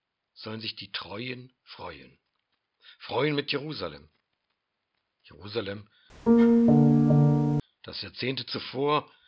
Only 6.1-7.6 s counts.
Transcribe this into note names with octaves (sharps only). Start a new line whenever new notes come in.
A#3
D3
D3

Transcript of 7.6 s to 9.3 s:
das Jahrzehnte zuvor